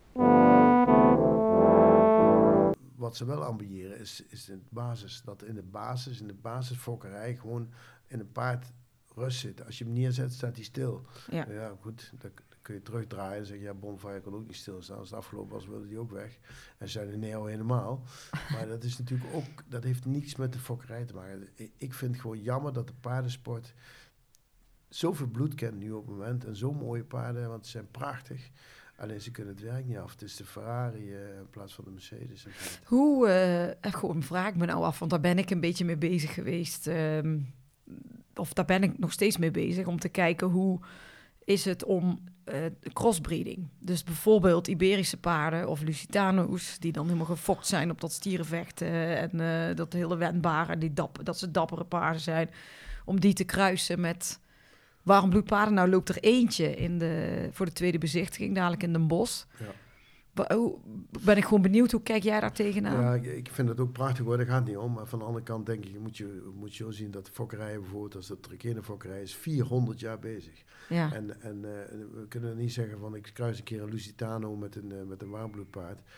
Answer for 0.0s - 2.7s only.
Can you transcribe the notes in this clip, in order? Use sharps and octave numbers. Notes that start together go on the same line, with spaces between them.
G2 D3 F3 A3 B3
D2 C3 E3 A3 B3
A3
F2 E3 G3
A1 G2 E3 G3